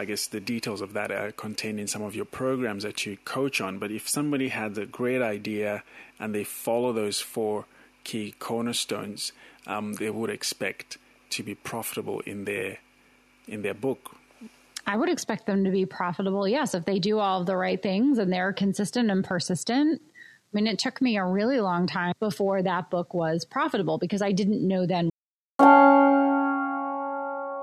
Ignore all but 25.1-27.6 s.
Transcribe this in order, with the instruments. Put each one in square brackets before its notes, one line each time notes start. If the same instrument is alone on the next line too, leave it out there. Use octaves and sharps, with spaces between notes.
[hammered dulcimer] C#4 F5 G5 A5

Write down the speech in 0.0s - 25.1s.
guess, the details of that are contained in some of your programs that you coach on. But if somebody had a great idea and they follow those four key cornerstones, um, they would expect to be profitable in their in their book I would expect them to be profitable. Yes, if they do all of the right things and they're consistent and persistent. I mean, it took me a really long time before that book was profitable because I didn't know then